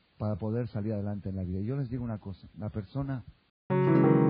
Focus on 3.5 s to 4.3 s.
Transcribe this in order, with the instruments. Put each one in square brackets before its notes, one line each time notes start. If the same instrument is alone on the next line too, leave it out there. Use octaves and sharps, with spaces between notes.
[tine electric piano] C#3 [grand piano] F#3
[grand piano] E3
[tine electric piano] G#3 C#4 E4 G#4
[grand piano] D#3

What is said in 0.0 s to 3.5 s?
para poder salir adelante en la vida. Y yo les digo una cosa, la persona